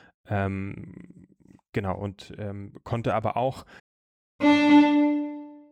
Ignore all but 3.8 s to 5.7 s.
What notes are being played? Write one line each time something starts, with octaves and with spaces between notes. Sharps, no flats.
D4